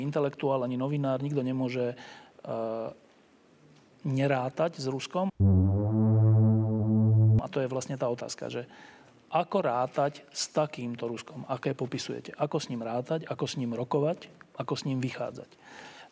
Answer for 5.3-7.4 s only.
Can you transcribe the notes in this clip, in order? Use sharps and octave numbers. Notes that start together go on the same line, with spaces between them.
G2
F#2
G2
G#2
A2
G#2
A2